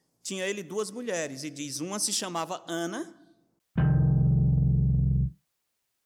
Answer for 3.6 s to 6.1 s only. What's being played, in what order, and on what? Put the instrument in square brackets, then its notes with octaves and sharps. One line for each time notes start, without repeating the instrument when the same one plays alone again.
[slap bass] C2 D#3 F3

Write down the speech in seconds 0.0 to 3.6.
tinha ele duas mulheres, e diz: uma se chamava Ana